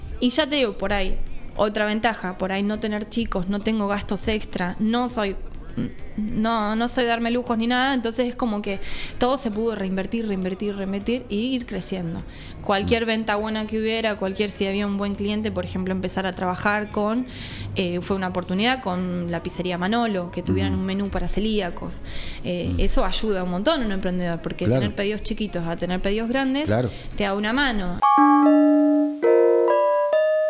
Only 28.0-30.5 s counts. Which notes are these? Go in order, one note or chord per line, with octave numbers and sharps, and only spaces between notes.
G#5 C#6 D6
D4
D4 D#5
F4 A#4 C5 D#5
D5 B5
D#5